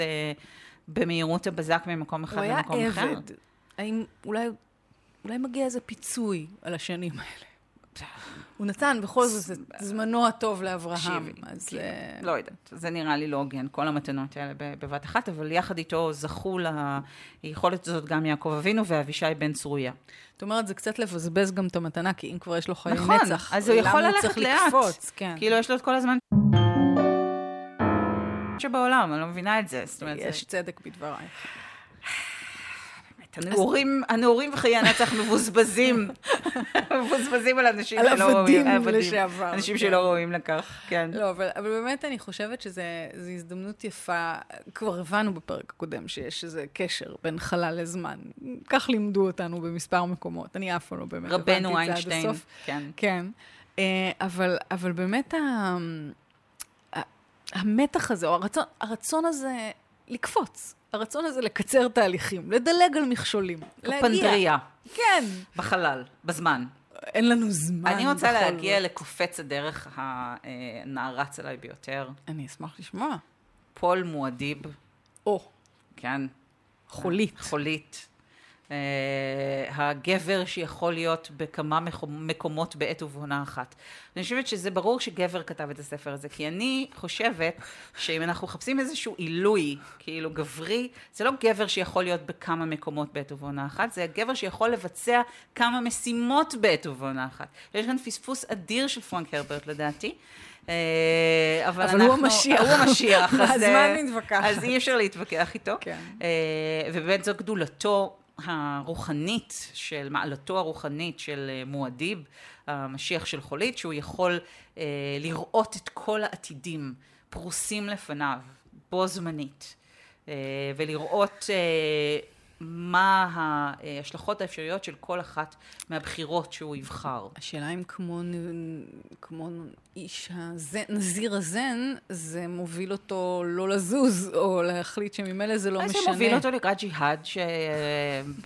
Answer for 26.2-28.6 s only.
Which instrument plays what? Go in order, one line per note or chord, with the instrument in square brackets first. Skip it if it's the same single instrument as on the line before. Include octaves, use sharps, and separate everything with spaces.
[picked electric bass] C#3 G3 G#3
[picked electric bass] A2 [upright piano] F3 G7
[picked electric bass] F#3 B3 C#4
[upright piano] F#4 D5
A1 F2 G#2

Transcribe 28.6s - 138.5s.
שבעולם, אני לא מבינה את זה. יש צדק בדבריי. הנעורים, הנעורים וחיי הנצח מבוזבזים, מבוזבזים על אנשים על שלא ראויים. עבדים עבדים. לשעבר, אנשים כן. שלא ראויים לכך, כן. לא, אבל, אבל באמת אני חושבת שזו הזדמנות יפה, כבר הבנו בפרק הקודם שיש איזה קשר בין חלל לזמן. כך לימדו אותנו במספר מקומות, אני אף פעם לא באמת רבנו איינשטיין. כן. כן, אה, אבל, אבל באמת ה, המתח הזה, או הרצון, הרצון הזה לקפוץ, הרצון הזה לקצר תהליכים, לדלג על מכשולים. להגיע. פנדריה, כן. בחלל, בזמן. אין לנו זמן. אני רוצה להגיע זאת. לקופץ הדרך הנערץ עליי ביותר, אני אשמח לשמוע. פול מואדיב, או, כן, חולית. חולית. Uh, הגבר שיכול להיות בכמה מקומ- מקומות בעת ובעונה אחת. אני חושבת שזה ברור שגבר כתב את הספר הזה, כי אני חושבת שאם אנחנו מחפשים איזשהו עילוי, כאילו גברי, זה לא גבר שיכול להיות בכמה מקומות בעת ובעונה אחת, זה גבר שיכול לבצע כמה משימות בעת ובעונה אחת. יש כאן פספוס אדיר של פרנק הרברט לדעתי. אה, אבל, אבל אנחנו, הוא המשיח. הוא המשיח. אז, אז מה אני מתווכחת? אז אי אפשר להתווכח איתו. כן. אה, ובאמת זו גדולתו הרוחנית, של מעלתו הרוחנית של אה, מואדיב, המשיח של חולית, שהוא יכול אה, לראות את כל העתידים פרוסים לפניו, בו זמנית, אה, ולראות אה, מה ההשלכות האפשריות של כל אחת מהבחירות שהוא יבחר. השאלה אם כמו, כמו איש הזן, נזיר הזן, זה מוביל אותו לא לזוז, או להחליט שממילא זה לא משנה. זה מוביל אותו לקראת ג'יהאד ש... אה,